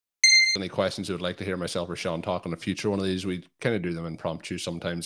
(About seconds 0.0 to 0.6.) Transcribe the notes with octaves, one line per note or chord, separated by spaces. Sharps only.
C7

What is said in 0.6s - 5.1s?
any questions, who would like to hear myself or Shawn talk on a future one of these, we kind of do them impromptu sometimes.